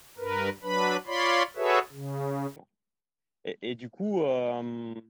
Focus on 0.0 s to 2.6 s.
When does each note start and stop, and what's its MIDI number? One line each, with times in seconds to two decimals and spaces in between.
0.18 0.49 43
0.18 0.49 70
0.18 0.49 71
0.63 0.97 54
0.63 0.97 62
0.63 0.97 71
0.63 0.97 83
1.07 1.43 65
1.07 1.43 73
1.07 1.43 74
1.07 1.43 83
1.07 1.43 84
1.56 1.79 66
1.56 1.79 68
1.56 1.79 69
1.56 1.79 71
1.56 1.79 73
1.56 1.79 76
1.92 2.46 49